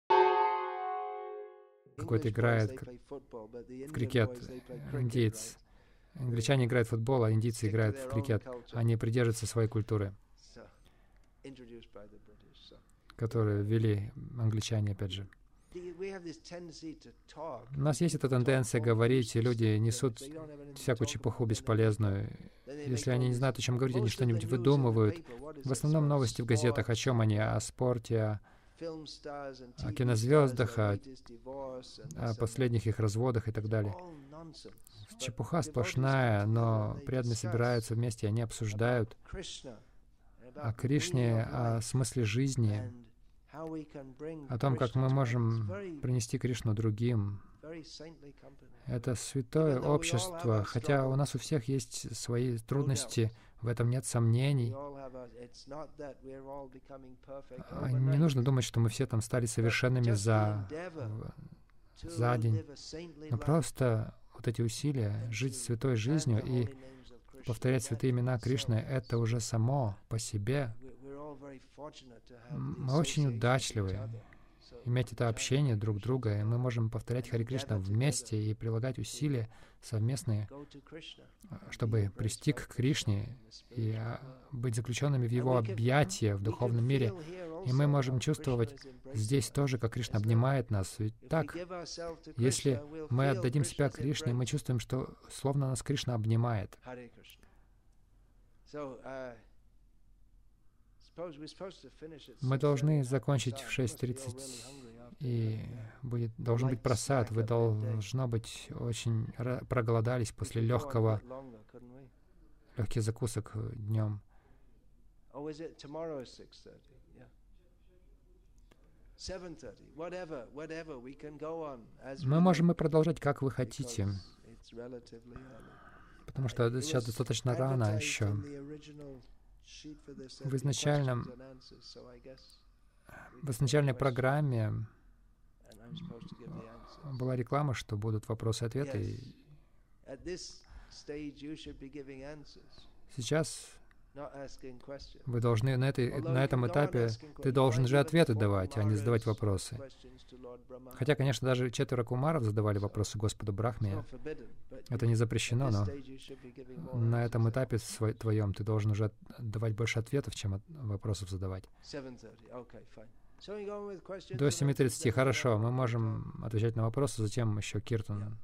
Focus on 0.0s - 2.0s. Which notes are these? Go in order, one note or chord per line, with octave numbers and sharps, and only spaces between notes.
F#4 G#4 C5 A5